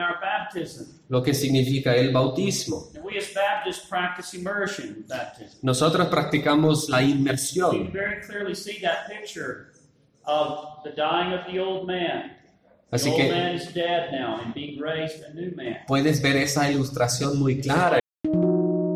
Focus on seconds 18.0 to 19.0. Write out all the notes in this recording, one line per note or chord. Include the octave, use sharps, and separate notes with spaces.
D#4
F3
F#4